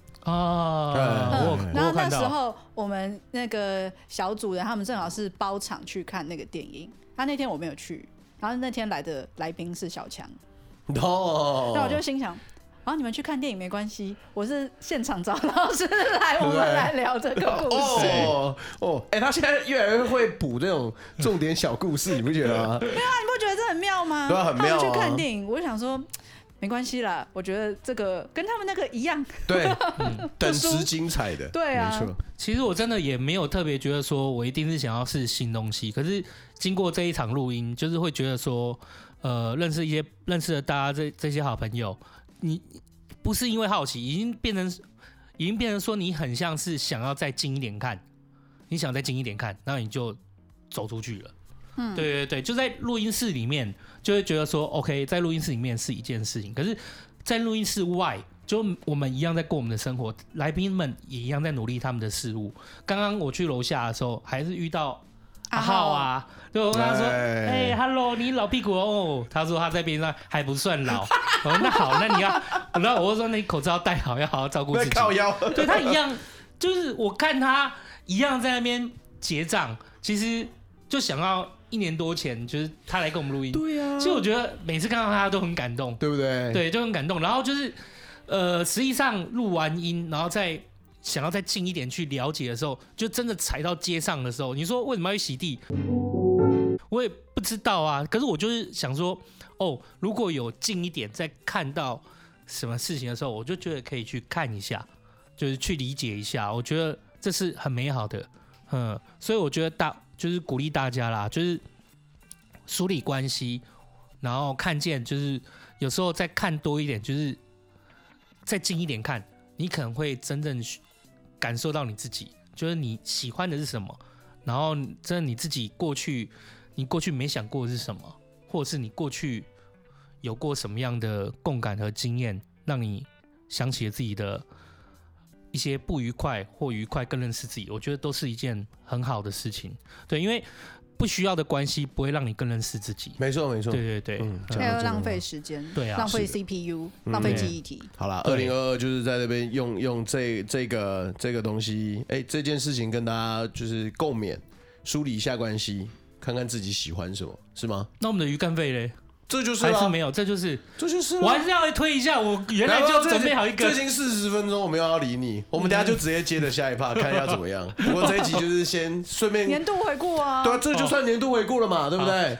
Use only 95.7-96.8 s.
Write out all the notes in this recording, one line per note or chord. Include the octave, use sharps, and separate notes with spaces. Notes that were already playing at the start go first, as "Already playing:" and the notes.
Already playing: G1 C#3 A4
B3
F#3
A1 A4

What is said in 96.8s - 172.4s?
我也不知道啊。可是我就是想说，哦，如果有近一点再看到什么事情的时候，我就觉得可以去看一下，就是去理解一下。我觉得这是很美好的，嗯。所以我觉得大就是鼓励大家啦，就是梳理关系，然后看见，就是有时候再看多一点，就是再近一点看，你可能会真正。感受到你自己，就是你喜欢的是什么，然后真的你自己过去，你过去没想过的是什么，或者是你过去有过什么样的共感和经验，让你想起了自己的一些不愉快或愉快，更认识自己，我觉得都是一件很好的事情。对，因为。不需要的关系不会让你更认识自己。没错，没错。对对对，嗯，还有浪费时间，对啊，浪费 CPU，浪费记忆体。好了，二零二二就是在那边用用这这个这个东西，哎，这件事情跟大家就是共勉，梳理一下关系，看看自己喜欢什么，是吗？那我们的鱼干费嘞？这就是还是没有，这就是这就是，我还是要推一下。我原来就准备好一个，最近四十分钟，我没有要理你。我们等下就直接接着下一趴，看一下怎么样。不过这一集就是先顺便年度回顾啊，对啊，这就算年度回顾了嘛，对不对？